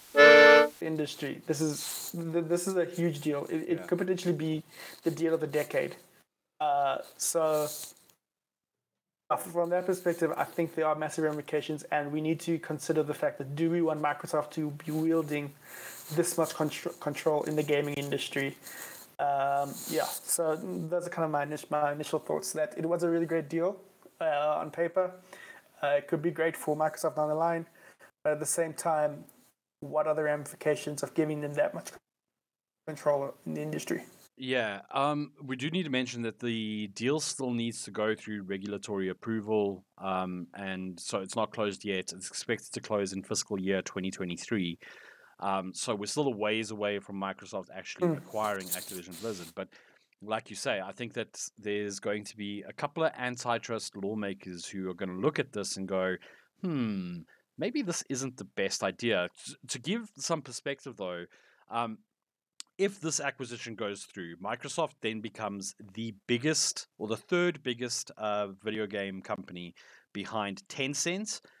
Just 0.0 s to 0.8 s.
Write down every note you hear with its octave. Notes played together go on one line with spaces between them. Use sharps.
A#3 D4 A4